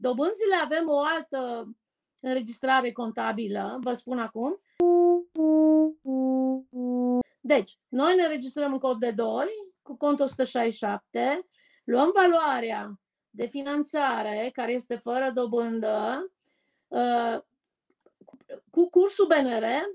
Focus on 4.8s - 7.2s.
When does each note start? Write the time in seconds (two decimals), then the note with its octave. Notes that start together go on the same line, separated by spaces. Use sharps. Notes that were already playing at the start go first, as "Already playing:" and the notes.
Already playing: F4
5.37 D#4
6.07 C4
6.76 B3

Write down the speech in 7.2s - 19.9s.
Deci, noi ne înregistrăm în cod de 2 cu cont 167, luăm valoarea de finanțare care este fără dobândă uh, cu cursul BNR